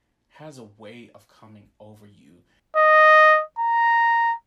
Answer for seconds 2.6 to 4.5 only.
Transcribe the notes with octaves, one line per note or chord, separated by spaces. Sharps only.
D#5
A#5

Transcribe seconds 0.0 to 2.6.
has a way of coming over you